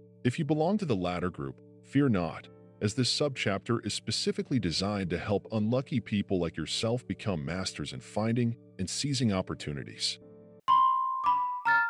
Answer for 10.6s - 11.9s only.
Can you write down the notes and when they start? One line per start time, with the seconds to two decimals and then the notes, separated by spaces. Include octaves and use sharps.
10.68 B5 C6
11.24 B5 D6
11.65 A#5 F6 A6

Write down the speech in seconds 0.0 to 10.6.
If you belong to the latter group, fear not, as this subchapter is specifically designed to help unlucky people like yourself become masters in finding and seizing opportunities.